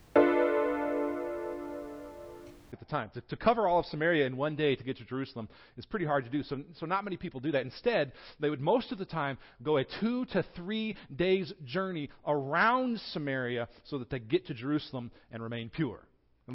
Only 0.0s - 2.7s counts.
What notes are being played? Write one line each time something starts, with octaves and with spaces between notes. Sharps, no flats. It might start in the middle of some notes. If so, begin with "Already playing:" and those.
D4 F4 A4 B4 D#5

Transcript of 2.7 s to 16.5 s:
at the time. To, to, cover all of Samaria in one day to get to Jerusalem is pretty hard to do. So, so not many people do that. Instead, they would most of the time go a two to three days journey around Samaria so that they get to Jerusalem and remain pure. At